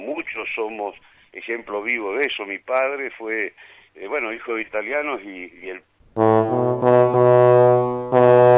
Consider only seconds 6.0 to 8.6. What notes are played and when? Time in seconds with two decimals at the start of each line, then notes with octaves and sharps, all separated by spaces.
6.17 A2
6.49 B2
6.82 B2
7.14 B2
8.13 B2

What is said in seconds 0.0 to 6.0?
Muchos somos ejemplo vivo de eso. Mi padre fue eh, bueno, hijo de italianos y, el,